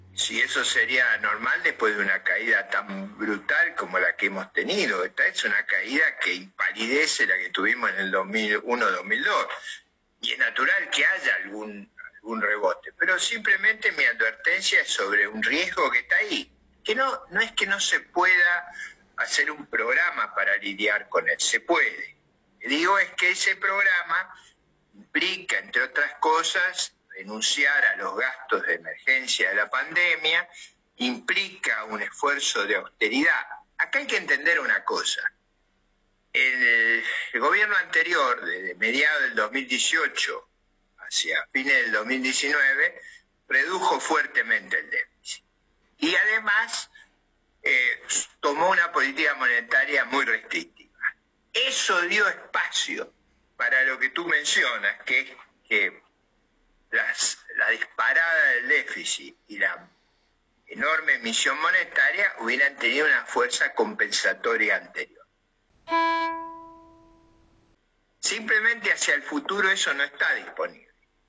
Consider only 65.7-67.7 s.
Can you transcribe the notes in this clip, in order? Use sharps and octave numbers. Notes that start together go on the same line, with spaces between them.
E4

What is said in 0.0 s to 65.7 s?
si eso sería normal después de una caída tan brutal como la que hemos tenido, esta es una caída que impalidece la que tuvimos en el 2001-2002 y es natural que haya algún, algún rebote, pero simplemente mi advertencia es sobre un riesgo que está ahí, que no, no es que no se pueda hacer un programa para lidiar con él, se puede. Digo es que ese programa implica, entre otras cosas, renunciar a los gastos de emergencia de la pandemia, implica un esfuerzo de austeridad. Acá hay que entender una cosa. El, el gobierno anterior, desde mediados del 2018 hacia fines del 2019, redujo fuertemente el déficit. Y además eh, tomó una política monetaria muy restrictiva. Eso dio espacio para lo que tú mencionas, que es que las- la disparada del déficit y la enorme emisión monetaria hubieran tenido una fuerza compensatoria anterior.